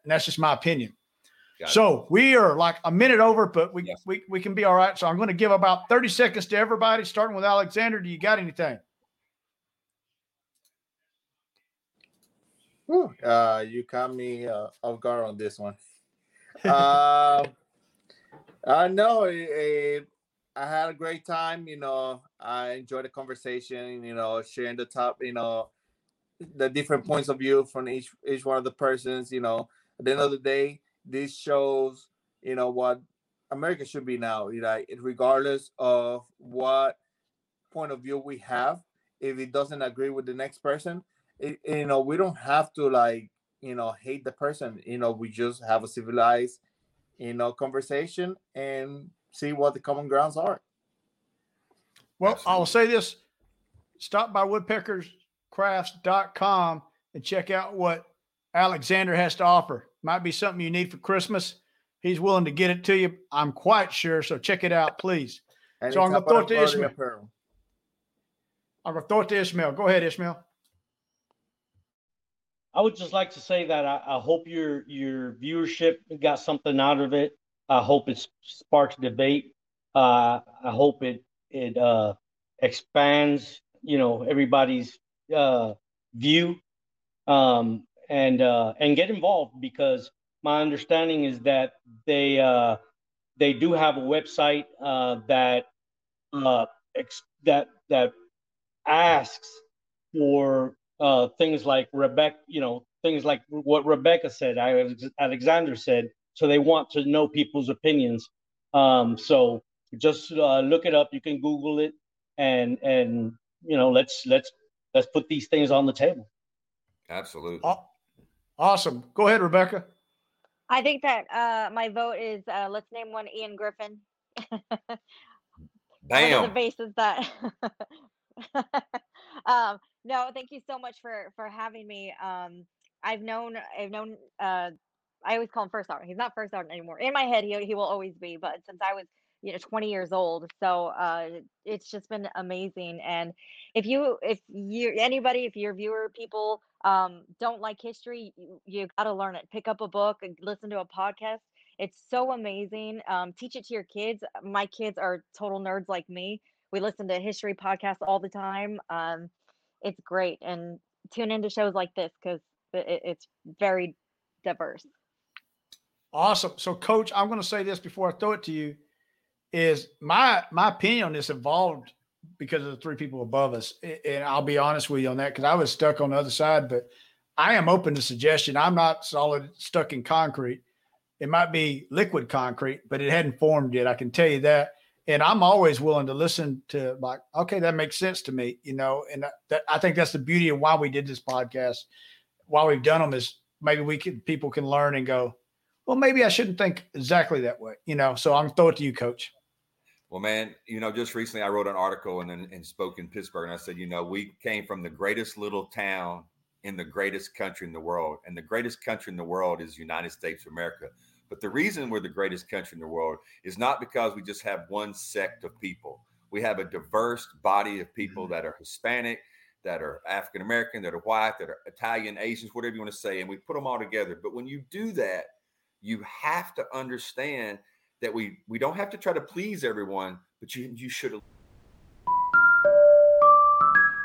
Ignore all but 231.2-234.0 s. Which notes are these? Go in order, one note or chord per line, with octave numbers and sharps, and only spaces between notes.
B5
F6
D5
D6
E6
G#6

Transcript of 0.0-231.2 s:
And that's just my opinion. So we are like a minute over, but we, yes. we we can be all right. So I'm going to give about 30 seconds to everybody, starting with Alexander. Do you got anything? Whew, uh, you caught me uh, off guard on this one. uh, uh, no, it, it, I had a great time. You know, I enjoyed the conversation. You know, sharing the top. You know, the different points of view from each each one of the persons. You know, at the end of the day, this shows you know what America should be now. You know, regardless of what point of view we have, if it doesn't agree with the next person, it, you know, we don't have to like you know hate the person. You know, we just have a civilized you know conversation and see what the common grounds are. Well, I'll say this: stop by woodpeckerscrafts.com and check out what Alexander has to offer. Might be something you need for Christmas. He's willing to get it to you. I'm quite sure. So check it out, please. And so I'm going to throw it to Ismael. I'm going to throw it to Ismael. Go ahead, Ismael. I would just like to say that I, I, hope your your viewership got something out of it. I hope it sparks debate. Uh, I hope it it uh, expands, you know, everybody's uh, view. Um, and uh, and get involved because my understanding is that they uh, they do have a website uh, that uh, ex- that that asks for uh, things like Rebecca, you know, things like what Rebecca said, Alexander said. So they want to know people's opinions. Um, so just uh, look it up. You can Google it, and and you know, let's let's let's put these things on the table. Absolutely. Awesome. Go ahead, Rebecca. I think that uh, my vote is uh, let's name one Ian Griffin. Bam. One of the bases that. um, no, thank you so much for for having me. Um, I've known I've known uh, I always call him first sergeant. He's not first sergeant anymore. In my head, he he will always be. But since I was you know 20 years old so uh it's just been amazing and if you if you anybody if your viewer people um don't like history you, you got to learn it. Pick up a book listen to a podcast. It's so amazing um teach it to your kids. My kids are total nerds like me. We listen to history podcasts all the time um it's great and tune into shows like this because it, it's very diverse. Awesome. So coach i'm going to say this before i throw it to you is my my opinion on this evolved because of the three people above us. And I'll be honest with you on that because I was stuck on the other side, but I am open to suggestion. I'm not solid stuck in concrete. It might be liquid concrete, but it hadn't formed yet. I can tell you that. And I'm always willing to listen to like, okay, that makes sense to me, you know. And that, I think that's the beauty of why we did this podcast, why we've done them is maybe we can people can learn and go, well, maybe I shouldn't think exactly that way, you know. So I'm throw it to you, coach. Well, man, you know, just recently I wrote an article and, and spoke in Pittsburgh, and I said, you know, we came from the greatest little town in the greatest country in the world, and the greatest country in the world is United States of America. But the reason we're the greatest country in the world is not because we just have one sect of people. We have a diverse body of people mm-hmm. that are Hispanic, that are African American, that are white, that are Italian, Asians, whatever you want to say, and we put them all together. But when you do that, you have to understand that we we don't have to try to please everyone, but you you should at